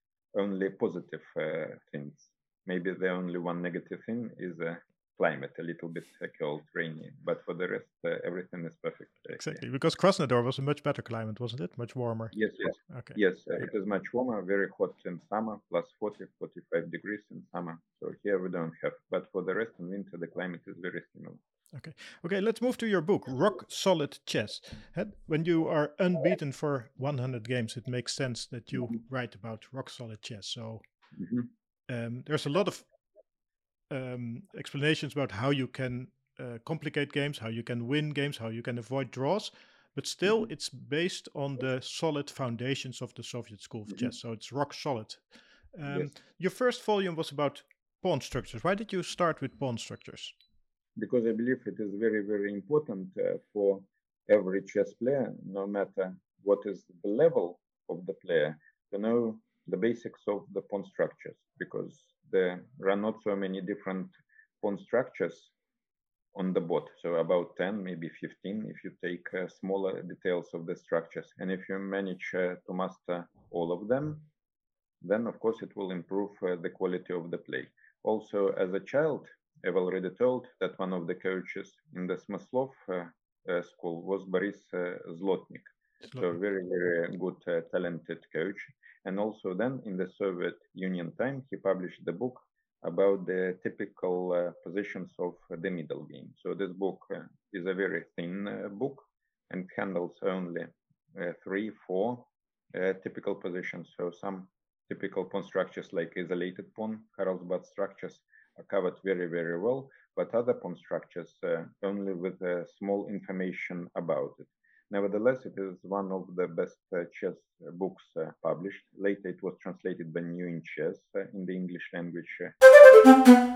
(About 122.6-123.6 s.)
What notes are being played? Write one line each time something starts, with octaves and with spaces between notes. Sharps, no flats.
C5
D5
C5
A4
C4
B3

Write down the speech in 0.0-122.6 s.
only positive uh, things. Maybe the only one negative thing is uh, climate, a little bit cold, rainy, but for the rest, uh, everything is perfect. uh. Exactly. Because Krasnodar was a much better climate, wasn't it? Much warmer. Yes, yes, Okay. yes. Uh, it is much warmer, very hot in summer, plus 40, 45 degrees in summer. So here we don't have, but for the rest in winter, the climate is very similar. Okay, okay. let's move to your book, Rock Solid Chess. When you are unbeaten for 100 games, it makes sense that you Mhm. write about rock solid chess. So Mhm. um, there's a lot of um, explanations about how you can uh, complicate games, how you can win games, how you can avoid draws. But still, Mhm. it's based on the solid foundations of the Soviet school of Mhm. chess. So it's rock solid. Um, Yes. Your first volume was about pawn structures. Why did you start with pawn structures? because I believe it is very, very important uh, for every chess player, no matter what is the level of the player, to know the basics of the pawn structures, because there are not so many different pawn structures on the board. So about 10, maybe 15, if you take uh, smaller details of the structures. And if you manage uh, to master all of them, then of course it will improve uh, the quality of the play. Also, as a child, I've already told that one of the coaches in the Smyslov uh, uh, school was Boris uh, Zlotnik. So very, very good, uh, talented coach. And also then in the Soviet Union time, he published the book about the typical uh, positions of the middle game. So this book uh, is a very thin uh, book and handles only uh, three, four uh, typical positions. So some typical pawn structures like isolated pawn, Carlsbad structures are covered very, very well, but other pawn structures uh, only with uh, small information about it. Nevertheless, it is one of the best uh, chess books uh, published. Later, it was translated by New in Chess uh, in the English language,